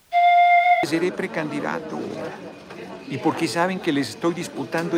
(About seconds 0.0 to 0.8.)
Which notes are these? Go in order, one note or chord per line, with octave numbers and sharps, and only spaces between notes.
F5